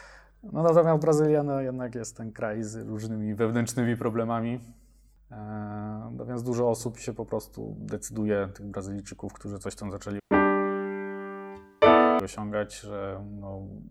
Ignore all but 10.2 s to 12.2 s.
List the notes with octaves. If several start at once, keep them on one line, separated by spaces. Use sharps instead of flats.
G3 D4 G4
B3 E4 A4 D5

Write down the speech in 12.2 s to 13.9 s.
osiągać, że no,